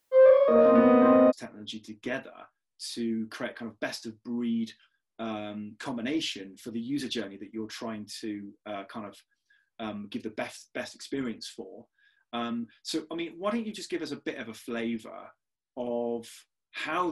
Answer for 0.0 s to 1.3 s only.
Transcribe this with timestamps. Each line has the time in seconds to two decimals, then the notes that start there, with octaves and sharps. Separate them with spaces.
0.11 C5
0.26 D5
0.29 C#5
0.48 A#3 D#5
0.65 C4
0.75 B3
1.02 C4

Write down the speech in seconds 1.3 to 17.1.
of technology together to create kind of best of breed um, combination for the user journey that you're trying to uh, kind of um, give the best best experience for. Um, so, I mean, why don't you just give us a bit of a flavour of how